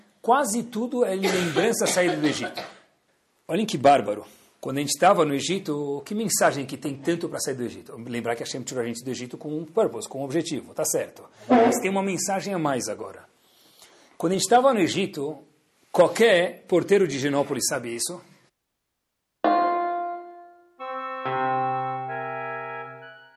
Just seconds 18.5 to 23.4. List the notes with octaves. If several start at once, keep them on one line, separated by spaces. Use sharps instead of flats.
F4
C4 C#6 E6
C3
A#4 E5 G#5
F#6